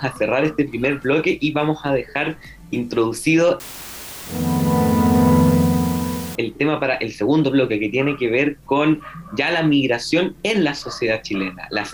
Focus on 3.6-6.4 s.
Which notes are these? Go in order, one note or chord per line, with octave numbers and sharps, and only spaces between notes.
F2 G#2 D#3 A3 B3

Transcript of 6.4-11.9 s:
el tema para el segundo bloque que tiene que ver con ya la migración en la sociedad chilena, las